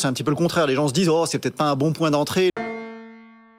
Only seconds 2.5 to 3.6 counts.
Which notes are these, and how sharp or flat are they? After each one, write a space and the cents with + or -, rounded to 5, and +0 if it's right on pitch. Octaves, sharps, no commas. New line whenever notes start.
A3 +40 F5 +15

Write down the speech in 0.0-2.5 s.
c'est un petit peu le contraire. Les gens se disent oh, c'est peut-être pas un bon point d'entrée.